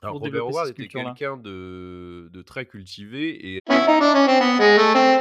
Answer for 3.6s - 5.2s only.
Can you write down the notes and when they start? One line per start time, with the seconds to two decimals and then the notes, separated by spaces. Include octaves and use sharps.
3.70 B3 C#4 E4
3.88 D#4
4.01 D4
4.15 C#4
4.28 C4
4.41 B3
4.60 G#3
4.78 A3
4.95 C4